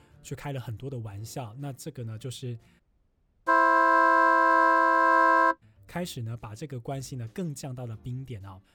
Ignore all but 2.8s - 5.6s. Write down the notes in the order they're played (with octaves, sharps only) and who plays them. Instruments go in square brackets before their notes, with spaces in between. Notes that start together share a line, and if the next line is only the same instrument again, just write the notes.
[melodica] E4 C5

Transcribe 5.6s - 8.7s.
开始呢把这个关系呢更降到了冰点哦。